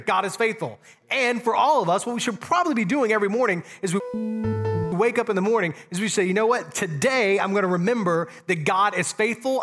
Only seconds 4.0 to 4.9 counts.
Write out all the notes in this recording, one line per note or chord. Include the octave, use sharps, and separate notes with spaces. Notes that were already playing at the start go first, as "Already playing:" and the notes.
Already playing: B4
A3
G#2 A4
A4
E3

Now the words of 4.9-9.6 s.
wake up in the morning is we say, you know what? Today I'm going to remember that God is faithful.